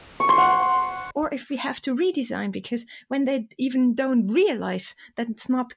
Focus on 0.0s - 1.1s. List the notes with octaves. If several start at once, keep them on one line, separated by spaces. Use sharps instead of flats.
C#6
C6
F#5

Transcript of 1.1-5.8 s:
or if we have to redesign because when they even don't realize that it's not